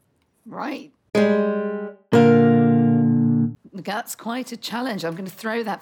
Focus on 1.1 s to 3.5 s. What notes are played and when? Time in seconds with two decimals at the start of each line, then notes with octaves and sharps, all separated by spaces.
1.15 G3 G#3
2.13 A#2 D3 A#4 F5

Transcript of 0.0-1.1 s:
Right.